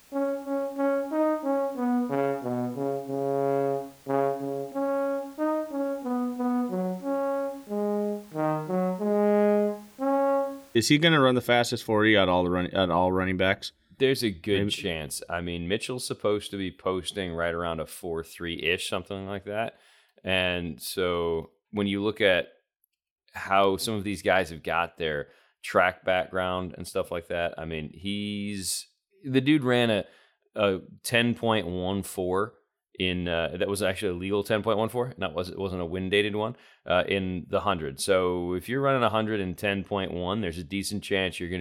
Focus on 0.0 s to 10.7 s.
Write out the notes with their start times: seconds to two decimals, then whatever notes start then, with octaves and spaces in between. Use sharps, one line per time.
0.13 C#4
0.45 C#4
0.78 C#4
1.12 D#4
1.44 C#4
1.76 B3
2.09 C#3
2.43 B2
2.76 C#3
3.08 C#3
4.07 C#3
4.40 C#3
4.73 C#4
5.39 D#4
5.71 C#4
6.04 B3
6.38 B3
6.70 F#3
7.03 C#4
7.69 G#3
8.34 D#3
8.68 F#3
9.00 G#3
10.00 C#4